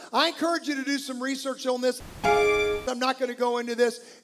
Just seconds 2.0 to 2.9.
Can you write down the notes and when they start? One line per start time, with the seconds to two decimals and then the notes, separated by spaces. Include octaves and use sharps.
2.24 D#4 G#4 A4 F5 G#5 D6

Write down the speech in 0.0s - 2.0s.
I encourage you to do some research on this.